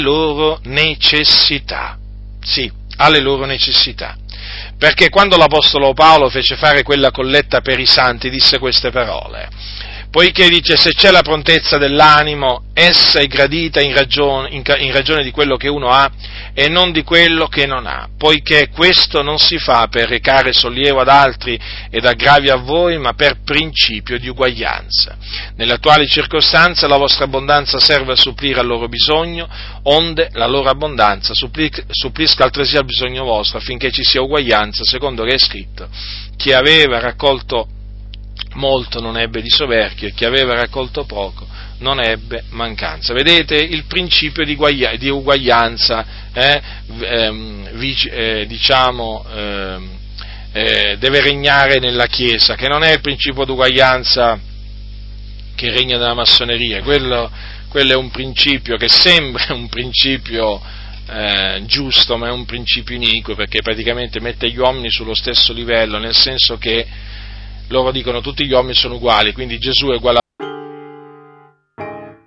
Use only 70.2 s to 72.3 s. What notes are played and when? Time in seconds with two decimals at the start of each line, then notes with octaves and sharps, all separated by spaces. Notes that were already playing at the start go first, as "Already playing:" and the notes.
70.40 D3 G4 G#4 F6 F#7 G7
71.78 A1 D2 G#4 D#5 D7